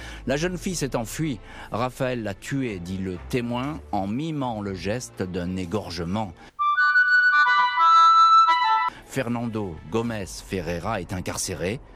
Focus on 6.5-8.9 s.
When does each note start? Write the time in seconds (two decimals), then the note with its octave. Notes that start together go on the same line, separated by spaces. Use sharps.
6.59 D6
6.76 F#6
6.94 F#6
7.06 F#6
7.19 F#6
7.32 D6
7.45 B5
7.62 B5
7.79 E6
8.47 B5
8.63 A5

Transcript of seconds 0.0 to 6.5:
La jeune fille s'est enfuie. Raphaël l'a tuée, dit le témoin, en mimant le geste d'un égorgement.